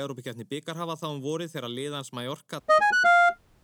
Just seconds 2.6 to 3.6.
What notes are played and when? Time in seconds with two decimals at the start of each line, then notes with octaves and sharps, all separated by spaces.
2.69 D#5
2.81 G#5
2.92 F#6
3.04 F5